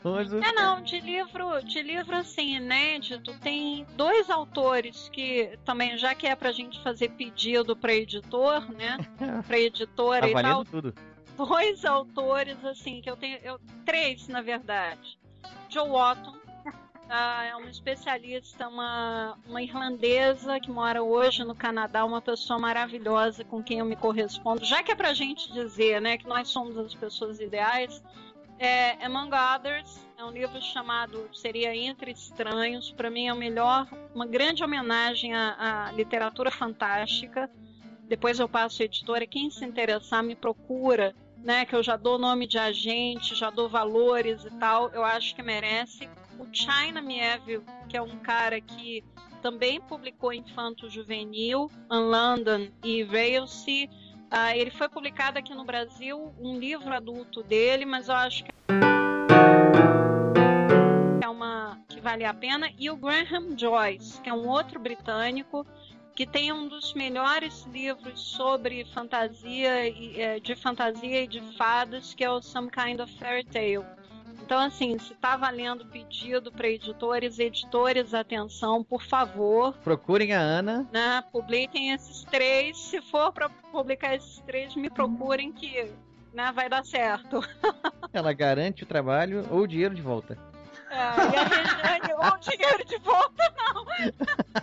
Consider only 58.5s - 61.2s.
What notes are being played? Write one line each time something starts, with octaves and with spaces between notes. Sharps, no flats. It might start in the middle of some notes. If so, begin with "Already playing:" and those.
G3
D4 B4
D#3 F3 F#4 D#5
A#2 E3
F3 B3
D3 F#3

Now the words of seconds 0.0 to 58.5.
É não, de livro, de livro assim, inédito, tem dois autores que também, já que é pra gente fazer pedido pra editor, né? pra editora e tal valendo tudo. dois autores, assim, que eu tenho. Eu, três, na verdade. Joe Watton. ah, é uma especialista, uma, uma irlandesa que mora hoje no Canadá, uma pessoa maravilhosa com quem eu me correspondo. Já que é pra gente dizer né, que nós somos as pessoas ideais, é Among Others, é um livro chamado seria Entre Estranhos. Para mim é o melhor, uma grande homenagem à, à literatura fantástica. Depois eu passo a editora. Quem se interessar me procura, né? Que eu já dou nome de agente, já dou valores e tal. Eu acho que merece. O China Mieville, que é um cara que também publicou Infanto Juvenil, On London e Railsea. Ah, ele foi publicado aqui no Brasil um livro adulto dele, mas eu acho que